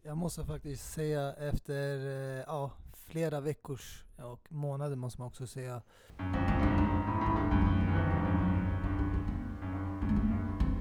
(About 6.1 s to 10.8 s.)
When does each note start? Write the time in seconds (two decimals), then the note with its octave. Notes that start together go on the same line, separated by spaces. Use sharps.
6.19 F#2
6.33 F2 C#4
6.48 F#2 C#4
6.59 G2
6.63 G#2 D4
6.78 G#2 C#4
7.07 A2
7.21 A2 C#4
7.36 G2 C4
7.51 F#2 A3
7.62 F3
7.66 E3
7.81 D#3
7.87 E2
7.95 F2 D#3
8.07 G#2 E3
8.16 G2
8.25 F#2 F3
8.39 F#3
8.54 C4
8.69 C#4
8.83 G2 D4
8.99 D4
9.14 C#4
9.28 B3
9.62 F#2
9.72 G2
10.01 F#2 A#3
10.09 A3
10.16 A#3
10.31 G2
10.60 C4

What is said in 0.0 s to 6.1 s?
Jag måste faktiskt säga efter eh, ja, flera veckors och månader måste man också säga